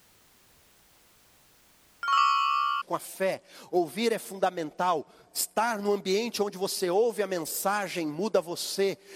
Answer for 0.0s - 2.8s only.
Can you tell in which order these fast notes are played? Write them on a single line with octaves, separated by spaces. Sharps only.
F6 C#6 E6 D6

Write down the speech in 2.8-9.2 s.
com a fé, ouvir é fundamental, estar no ambiente onde você ouve a mensagem muda você,